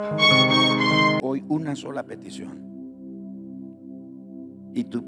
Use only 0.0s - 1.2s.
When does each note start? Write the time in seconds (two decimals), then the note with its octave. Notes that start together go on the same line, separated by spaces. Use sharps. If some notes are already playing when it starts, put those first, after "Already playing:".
Already playing: G#3
0.11 D#3
0.20 C#6
0.31 C3
0.51 D#4 C#6
0.71 G#3
0.80 C6
0.91 D#3